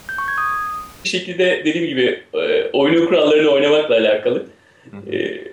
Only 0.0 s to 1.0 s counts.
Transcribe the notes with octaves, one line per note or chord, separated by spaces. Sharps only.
G6
C#6
G#6
D#6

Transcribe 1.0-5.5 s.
şekilde dediğim gibi e, oyunun kurallarını oynamakla alakalı. Ee,